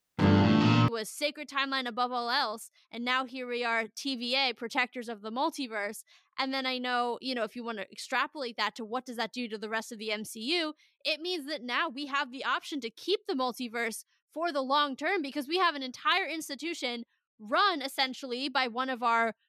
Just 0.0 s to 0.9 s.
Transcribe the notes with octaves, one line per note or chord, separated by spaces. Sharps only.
E2 G2 D3 A3 D4 F4
A2
A#2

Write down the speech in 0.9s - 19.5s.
was sacred timeline above all else. And now here we are, TVA, protectors of the multiverse. And then I know, you know, if you want to extrapolate that to what does that do to the rest of the MCU, it means that now we have the option to keep the multiverse for the long term because we have an entire institution run essentially by one of our